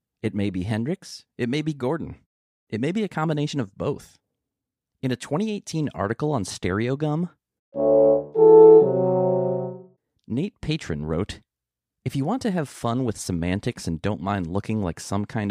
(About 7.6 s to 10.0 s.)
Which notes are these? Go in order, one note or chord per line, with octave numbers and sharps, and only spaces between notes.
D2 A3 C#5
E3 F#4 G#4 A4
C3 F#3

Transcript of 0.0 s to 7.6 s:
It may be Hendrix, it may be Gordon, it may be a combination of both. In a 2018 article on Stereogum,